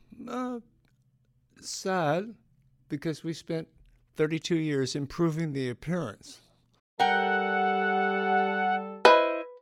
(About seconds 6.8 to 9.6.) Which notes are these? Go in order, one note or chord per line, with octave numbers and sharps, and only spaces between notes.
G3 A4 A#4 F#5 G5
E4 B4 C5 D#5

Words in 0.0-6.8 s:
uh, sad because we spent 32 years improving the appearance